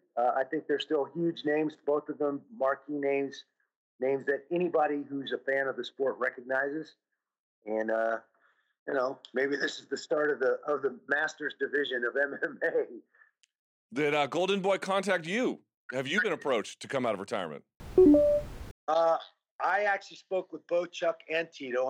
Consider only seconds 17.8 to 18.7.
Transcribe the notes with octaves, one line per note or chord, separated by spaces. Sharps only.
F#4
D4
D5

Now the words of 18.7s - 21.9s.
Uh, I actually spoke with both Chuck and Tito.